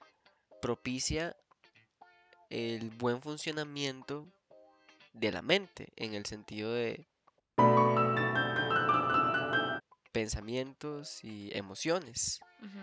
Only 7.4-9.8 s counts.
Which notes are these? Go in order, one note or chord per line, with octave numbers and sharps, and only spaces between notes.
B2 A3 D4 B5
C#6
E6
A6
G6
G6
E6
F#6
D6
E6
F#6
E6
F#6
G6